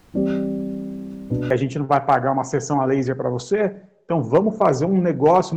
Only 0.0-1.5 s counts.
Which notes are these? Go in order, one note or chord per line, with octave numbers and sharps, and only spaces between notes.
E3 G3 C4 G4 D5
B2 B3 D4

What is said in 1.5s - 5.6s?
a gente não vai pagar uma sessão a laser para você, então vamos fazer um negócio